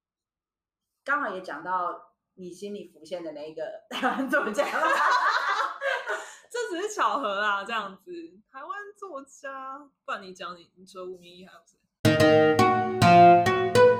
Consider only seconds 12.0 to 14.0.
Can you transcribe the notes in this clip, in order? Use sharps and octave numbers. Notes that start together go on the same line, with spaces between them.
D#3
D#3
F#4
F3
F#4
B4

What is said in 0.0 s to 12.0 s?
刚好也讲到你心里浮现的那一个台湾作家。这只是巧合啦，这样子。台湾作家，不然你讲你，你除了吴明义还有谁？